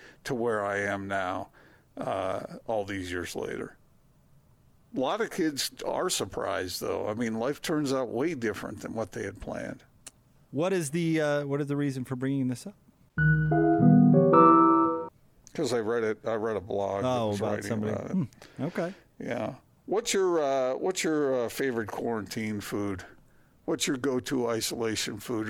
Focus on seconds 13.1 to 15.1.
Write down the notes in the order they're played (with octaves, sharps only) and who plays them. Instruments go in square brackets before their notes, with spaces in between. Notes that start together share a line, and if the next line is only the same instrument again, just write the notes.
[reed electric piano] C#2 D#3 F#6
E4 G#4 F5
A#2 D#3 G3 B3
F3 G4 C#5
E4 B4 A#5 D6 E6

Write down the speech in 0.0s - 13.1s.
to where I am now, uh, all these years later. A lot of kids are surprised, though. I mean, life turns out way different than what they had planned. What is the uh, what is the reason for bringing this up?